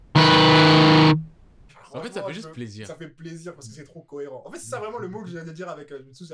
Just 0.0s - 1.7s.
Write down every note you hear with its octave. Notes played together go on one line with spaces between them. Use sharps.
D#3 B4